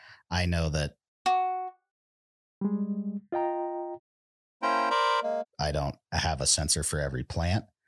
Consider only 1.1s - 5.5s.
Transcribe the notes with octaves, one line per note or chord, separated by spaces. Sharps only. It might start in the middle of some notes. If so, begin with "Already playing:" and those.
F#4
G3 G#3
F4 D#5 G5 A#5
A#3 C#4 E4 C5 G5 A#5
A#4 C5 D5 A#5 B5
G#3 A#3